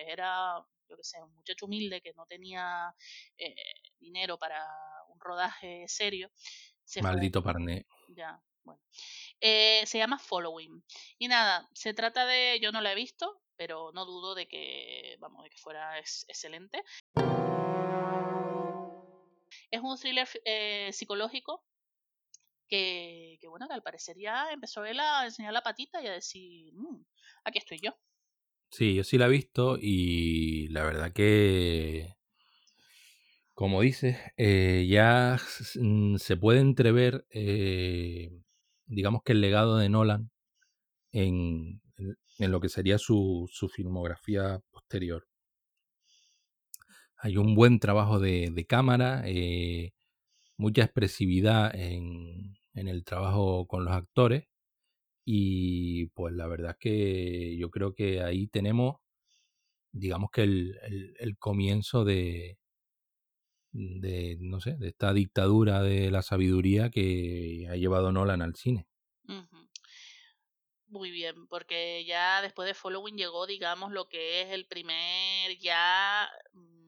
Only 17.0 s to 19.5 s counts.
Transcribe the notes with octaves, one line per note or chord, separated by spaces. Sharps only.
C3 D#3 E3 F#3 B3 F4 G4 A#4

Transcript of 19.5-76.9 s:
Es un thriller eh, psicológico que, que, bueno, que al parecer ya empezó él a enseñar la patita y a decir, "Mm, aquí estoy yo. Sí, yo sí la he visto y la verdad que, como dices, eh, ya mm, se puede entrever, eh, digamos que el legado de Nolan en- en lo que sería su, su filmografía posterior. Hay un buen trabajo de, cámara, eh, mucha expresividad en, el trabajo con los actores y pues la verdad es que yo creo que ahí tenemos, digamos que el, comienzo de, de, no sé, de esta dictadura de la sabiduría que ha llevado Nolan al cine. Muy bien, porque ya después de Following llegó, digamos, lo que es el primer ya